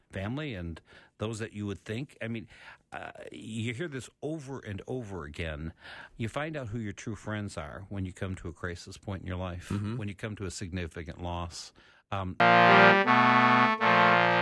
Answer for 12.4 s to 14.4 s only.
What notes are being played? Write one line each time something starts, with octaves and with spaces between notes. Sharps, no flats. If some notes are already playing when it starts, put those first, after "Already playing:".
Already playing: A#2 F3
G3
B2 A3
A#2 F3 A3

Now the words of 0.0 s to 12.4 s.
family, and those that you would think. I mean, uh, you hear this over and over again. You find out who your true friends are when you come to a crisis point in your life, when you come to a significant loss. Um,